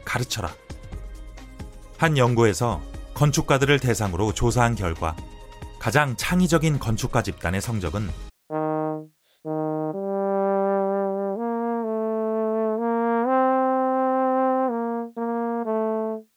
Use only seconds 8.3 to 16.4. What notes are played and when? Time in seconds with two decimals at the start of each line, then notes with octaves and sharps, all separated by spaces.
8.51 D#3
9.46 D#3
9.94 G3
11.36 A#3
11.85 A3
12.79 A#3
13.27 C4
14.70 A#3
15.17 A#3
15.65 A3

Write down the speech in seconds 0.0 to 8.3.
가르쳐라. 한 연구에서 건축가들을 대상으로 조사한 결과 가장 창의적인 건축가 집단의 성적은